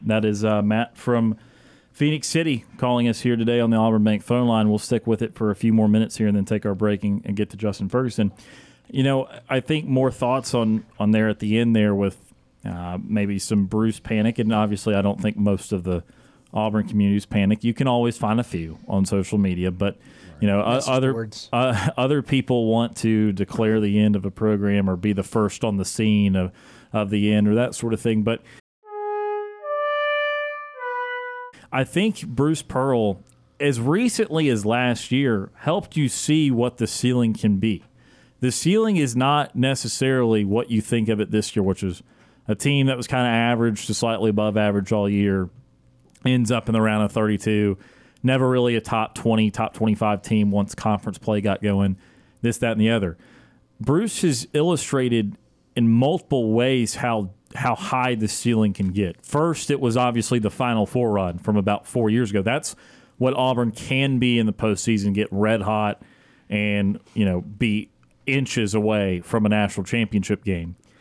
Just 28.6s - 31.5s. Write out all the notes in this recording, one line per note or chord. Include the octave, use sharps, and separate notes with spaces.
G#4
D5
B4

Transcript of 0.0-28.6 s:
That is uh, Matt from Phenix City calling us here today on the Auburn Bank phone line. We'll stick with it for a few more minutes here and then take our break and, and get to Justin Ferguson. You know, I think more thoughts on on there at the end there with uh, maybe some Bruce panic, and obviously I don't think most of the Auburn communities panic. You can always find a few on social media, but you know, uh, other uh, other people want to declare the end of a program or be the first on the scene of of the end or that sort of thing. But